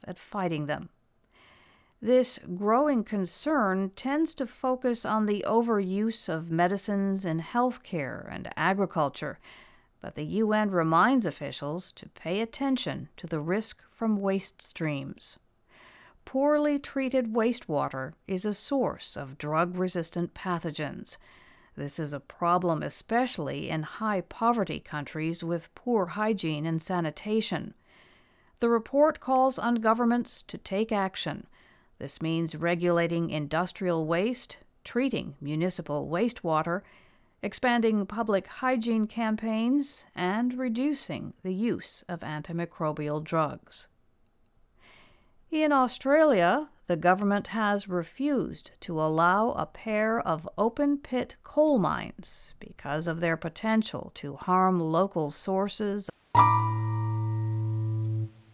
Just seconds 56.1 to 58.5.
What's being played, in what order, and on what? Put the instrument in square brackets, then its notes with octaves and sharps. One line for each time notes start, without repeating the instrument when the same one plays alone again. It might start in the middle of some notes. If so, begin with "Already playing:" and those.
[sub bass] A2 [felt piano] A#5 B5 D6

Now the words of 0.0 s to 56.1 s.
at fighting them. This growing concern tends to focus on the overuse of medicines in healthcare and agriculture, but the UN reminds officials to pay attention to the risk from waste streams. Poorly treated wastewater is a source of drug resistant pathogens. This is a problem especially in high poverty countries with poor hygiene and sanitation. The report calls on governments to take action this means regulating industrial waste, treating municipal wastewater, expanding public hygiene campaigns, and reducing the use of antimicrobial drugs. In Australia, the government has refused to allow a pair of open pit coal mines because of their potential to harm local sources